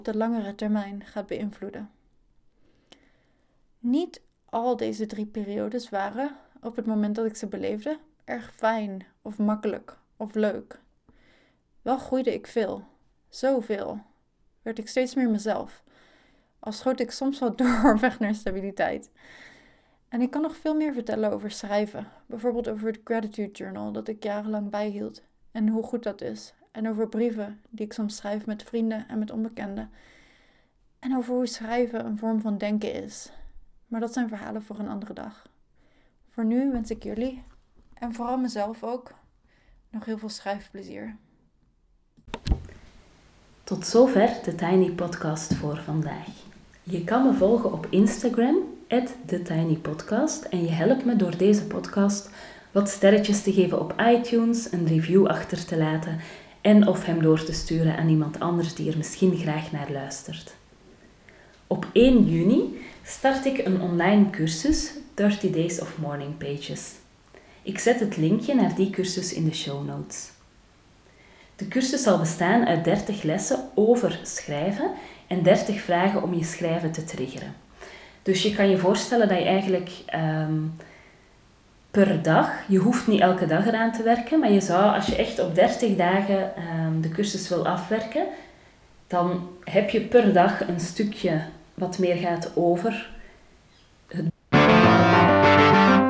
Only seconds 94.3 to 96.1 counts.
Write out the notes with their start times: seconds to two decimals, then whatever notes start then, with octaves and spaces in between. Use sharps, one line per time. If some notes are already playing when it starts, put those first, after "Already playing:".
94.53 D2 D3
94.68 F3 A3
94.83 A1
94.99 A1
95.13 G2
95.28 D4
95.43 G2 D3
95.58 D3 A4
95.73 G2 G3
95.88 C4